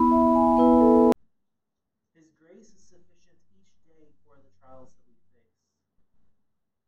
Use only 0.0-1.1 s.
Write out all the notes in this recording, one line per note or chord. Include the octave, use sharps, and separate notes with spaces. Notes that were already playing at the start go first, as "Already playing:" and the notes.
Already playing: B3 E4 B5
E5
G#5
B3 E4 B4
A4